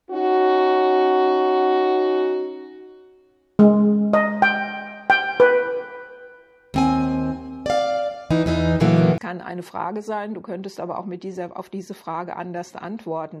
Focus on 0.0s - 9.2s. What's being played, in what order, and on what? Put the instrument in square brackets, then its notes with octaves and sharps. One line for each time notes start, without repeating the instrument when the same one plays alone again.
[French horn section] C#4 D#4 F#4
[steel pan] G#3
D#5
G5
G5
B4
[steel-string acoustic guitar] D#2 C4 G#5
D5 F5
E3 D#4
E2 E3 D#4
A#2 D3 E3 F#3 A#3 B3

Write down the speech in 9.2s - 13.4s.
kann eine Frage sein. Du könntest aber auch mit dieser, auf diese Frage anders antworten.